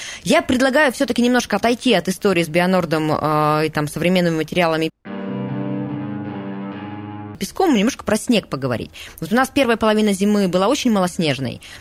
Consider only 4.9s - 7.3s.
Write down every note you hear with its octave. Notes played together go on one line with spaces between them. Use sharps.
G2 A#3
C3
G2 D3
C3
G#2 D3
G#2
G2
G#2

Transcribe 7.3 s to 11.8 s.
песком, немножко про снег поговорить. Вот у нас первая половина зимы была очень малоснежной